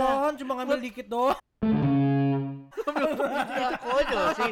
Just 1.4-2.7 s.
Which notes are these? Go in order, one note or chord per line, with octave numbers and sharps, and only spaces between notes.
A3
D3
C#3